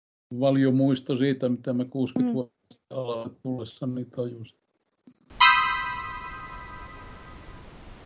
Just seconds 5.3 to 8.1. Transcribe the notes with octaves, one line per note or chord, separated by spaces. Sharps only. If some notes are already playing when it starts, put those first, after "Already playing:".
B5 C6 D#6 E6 G6 B6